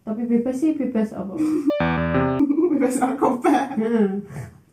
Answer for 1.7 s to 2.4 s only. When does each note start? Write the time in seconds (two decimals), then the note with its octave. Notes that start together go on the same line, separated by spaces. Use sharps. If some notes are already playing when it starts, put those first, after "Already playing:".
Already playing: D5
1.80 E2
1.97 E2
2.14 C3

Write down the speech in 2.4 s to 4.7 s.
bebas narkoba. Heeh.